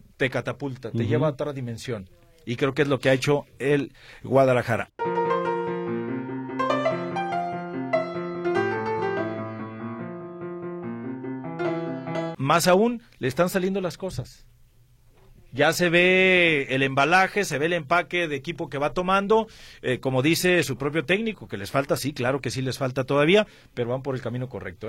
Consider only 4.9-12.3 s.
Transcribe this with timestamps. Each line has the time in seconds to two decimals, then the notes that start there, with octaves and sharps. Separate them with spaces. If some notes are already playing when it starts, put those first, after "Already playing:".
4.99 A#4
5.05 F3
5.15 A#4
5.25 F3
5.30 C5
5.45 F3 A#4
5.67 F3
5.87 A#2
6.08 C3
6.28 C3
6.49 C3
6.59 C5
6.70 C3 D5
6.85 E5
6.91 F3
7.11 F3 G5
7.32 F3 F5
7.52 F3
7.73 C3
7.93 F3 E5
8.15 F3
8.35 F3
8.45 F4
8.55 A2 G4
8.71 A2 A4
8.86 A4
8.97 F3 G4
9.17 A2 E4
9.38 A2
9.59 A2
9.80 A#2
9.99 F3
10.21 F3
10.41 F3
10.62 F3
10.83 A#2
11.04 C3
11.24 C3
11.44 E3
11.59 F4
11.65 E3 E4
11.86 C3
12.07 E3
12.15 E4